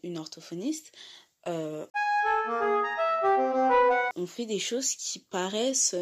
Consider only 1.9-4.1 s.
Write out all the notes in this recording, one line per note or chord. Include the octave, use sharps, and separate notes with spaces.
G#5
A4
A#3
G#4
A#5
E5
G4
C4
C4
B4
F#5